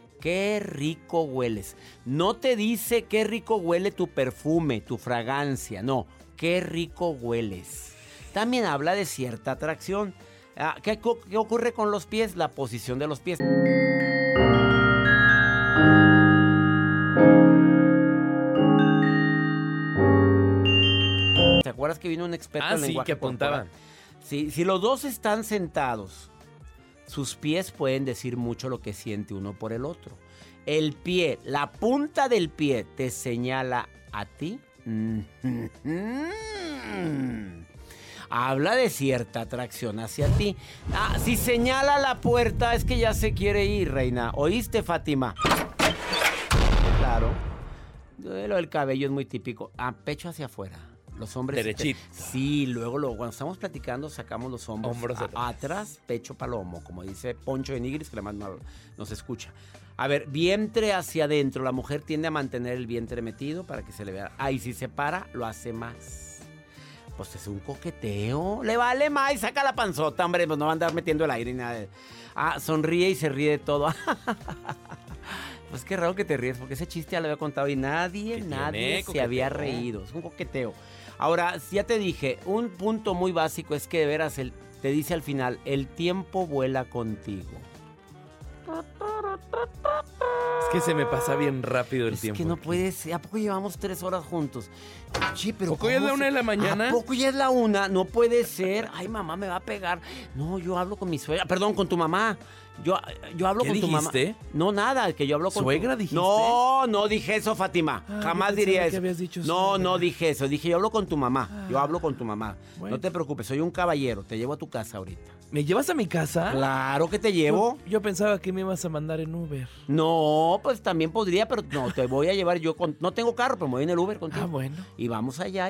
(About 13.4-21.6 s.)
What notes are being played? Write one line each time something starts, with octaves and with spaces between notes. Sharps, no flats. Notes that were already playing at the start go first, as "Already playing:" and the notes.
Already playing: C#3 F3 G#3 C4 A#6
C7
A#6
C2 A#2 G3 A#3 D#6
F6
F6
G#6
G6
G#2 D#3 G3 D#6
C#3 F3 A#3 D#4 G#4
D#3 G#3 C#4 D#6
G6
A#6
G2 G3 A#3 C#4 G#4
F7
G7
F7
F7
C#2 C#3 F3 G7